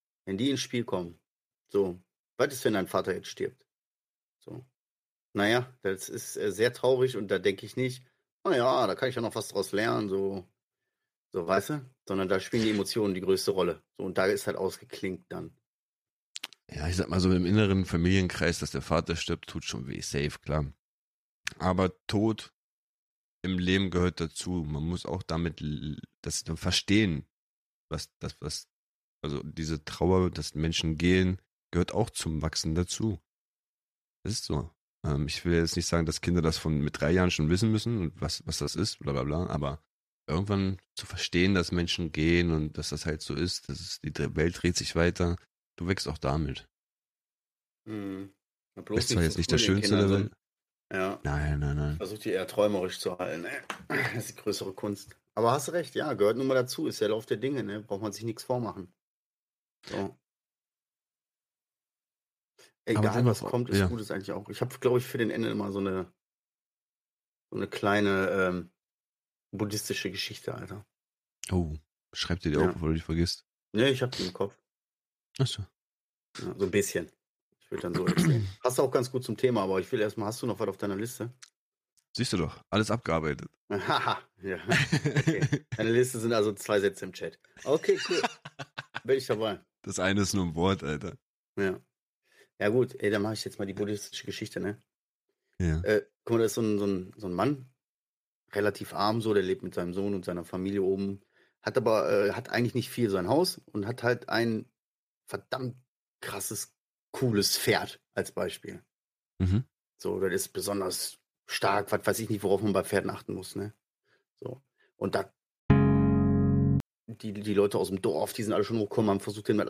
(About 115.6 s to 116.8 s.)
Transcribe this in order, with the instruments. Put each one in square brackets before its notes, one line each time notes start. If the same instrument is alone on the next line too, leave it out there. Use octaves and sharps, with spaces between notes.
[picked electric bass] F#1 C#3 G#3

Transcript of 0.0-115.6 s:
Wenn die ins Spiel kommen. So, was ist, wenn dein Vater jetzt stirbt? So. Naja, das ist äh, sehr traurig und da denke ich nicht, naja, da kann ich ja noch was draus lernen, so, so, weißt du? Sondern da spielen die Emotionen die größte Rolle. So, und da ist halt ausgeklinkt dann. Ja, ich sag mal so im inneren Familienkreis, dass der Vater stirbt, tut schon weh, safe, klar. Aber Tod im Leben gehört dazu. Man muss auch damit das verstehen, was das, was, also diese Trauer, dass Menschen gehen, gehört auch zum Wachsen dazu. Das ist so. Ähm, ich will jetzt nicht sagen, dass Kinder das von mit drei Jahren schon wissen müssen und was, was das ist, bla bla bla, aber irgendwann zu verstehen, dass Menschen gehen und dass das halt so ist, dass die Welt dreht sich weiter, du wächst auch damit. Hm. Na, Ist zwar jetzt nicht der schönste der Kindern Welt. so- Ja. Nein, nein, nein. Versucht die eher träumerisch zu halten. Ne? Das ist die größere Kunst. Aber hast recht, ja, gehört nun mal dazu, ist der Lauf der Dinge, ne? Braucht man sich nichts vormachen. So. Egal, was kommt, ist ja. gut, ist eigentlich auch. Ich habe, glaube ich, für den Ende immer so eine, so eine kleine ähm, buddhistische Geschichte, Alter. Oh, schreib dir die Ja. auf, bevor du die vergisst. Ne, ich habe die im Kopf. Achso. Ja, so ein bisschen. Ich will dann so erzählen. Passt auch ganz gut zum Thema, aber ich will erstmal, hast du noch was auf deiner Liste? Siehst du doch, alles abgearbeitet. Haha, ja. Okay. Deine Liste sind also zwei Sätze im Chat. Okay, cool. Bin ich dabei. Das eine ist nur ein Wort, Alter. Ja. Ja gut, ey, dann mache ich jetzt mal die buddhistische Geschichte, ne? Ja. Äh, guck mal, da ist so ein, so, ein, so ein Mann, relativ arm so, der lebt mit seinem Sohn und seiner Familie oben, hat aber, äh, hat eigentlich nicht viel sein Haus und hat halt ein verdammt krasses, cooles Pferd als Beispiel. Mhm. So, das ist besonders stark, was weiß ich nicht, worauf man bei Pferden achten muss, ne? So. Und da,